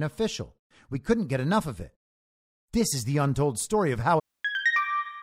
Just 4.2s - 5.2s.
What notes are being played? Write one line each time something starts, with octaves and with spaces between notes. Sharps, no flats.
G#6
G6
A#6
D6